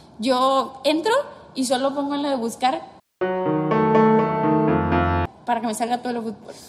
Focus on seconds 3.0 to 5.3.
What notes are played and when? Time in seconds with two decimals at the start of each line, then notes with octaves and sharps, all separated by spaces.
3.21 F#3
3.46 D#3
3.71 A3
3.95 A3
4.19 A3
4.43 D#3
4.68 F2
4.92 F2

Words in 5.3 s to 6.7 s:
para que me salga todo lo fútbol.